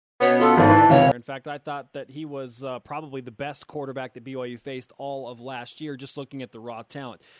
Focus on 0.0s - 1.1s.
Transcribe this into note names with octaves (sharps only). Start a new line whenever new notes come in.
B2 B3 C#4 C#5
F4 A4 A5
G#1 G#2 D5 A5
D3 E3 B4
C#2 C3 D#3 C#5 F5